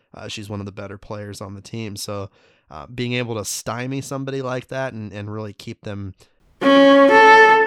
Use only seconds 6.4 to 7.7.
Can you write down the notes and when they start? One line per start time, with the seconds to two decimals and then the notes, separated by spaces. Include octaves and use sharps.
6.63 C#4
7.11 A4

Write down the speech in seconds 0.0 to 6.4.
Uh, she's one of the better players on the team. So uh, being able to stymie somebody like that and, and really keep them